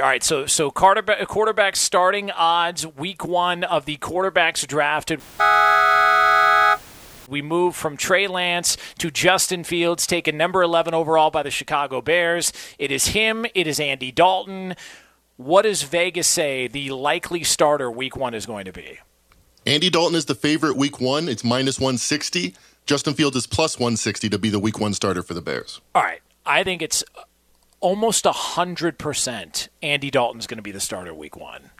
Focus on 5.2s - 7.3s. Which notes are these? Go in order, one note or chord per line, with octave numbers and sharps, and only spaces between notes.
G#4 E5 F#5 G#5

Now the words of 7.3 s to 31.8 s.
We move from Trey Lance to Justin Fields, taken number eleven overall by the Chicago Bears. It is him. It is Andy Dalton. What does Vegas say the likely starter week one is going to be? Andy Dalton is the favorite week one. It's minus 160. Justin Fields is plus 160 to be the week one starter for the Bears. All right. I think it's almost 100% Andy Dalton's going to be the starter week one.